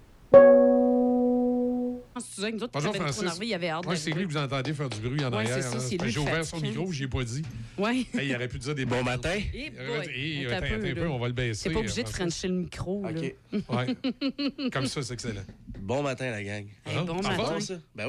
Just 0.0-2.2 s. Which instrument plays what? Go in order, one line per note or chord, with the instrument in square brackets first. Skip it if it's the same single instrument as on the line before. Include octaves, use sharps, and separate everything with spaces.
[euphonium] B3 [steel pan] C#5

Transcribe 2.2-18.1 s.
en studio avec nous autres. qui Bonjour, avait trop Francis. énervé, il avait hâte Ouais, c'est lui que vous entendez faire du bruit en Ouais, arrière. c'est ça, là. c'est Parce que lui J'ai ouvert son micro, j'ai pas dit. Oui. Il aurait pu dire des Bon bonnes matin. Eh hey, attends attends, un peu, attends un peu, là. on va le baisser. T'es pas obligé de Francis. frencher le micro. là. OK. Ouais. Comme ça, c'est excellent. Bon matin, la gang. Hey, bon va? matin. ça? Ben